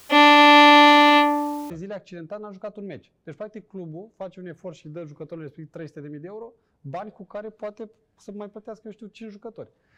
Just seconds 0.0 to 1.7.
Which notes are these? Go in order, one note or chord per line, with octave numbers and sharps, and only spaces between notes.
D4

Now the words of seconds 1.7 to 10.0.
de zile accidentat, n-a jucat un meci. Deci, practic, clubul face un efort și dă jucătorului respectiv 300.000 de euro, bani cu care poate să mai plătească, eu știu, 5 jucători.